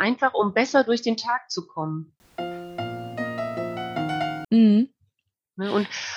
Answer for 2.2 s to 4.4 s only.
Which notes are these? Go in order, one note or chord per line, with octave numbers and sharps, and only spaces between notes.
F3 F5
A#2 F5
A#3 D#5
E5
F3 E5
F#5
D#3 F5
F#5
F5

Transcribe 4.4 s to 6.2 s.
Mhm. Ne, und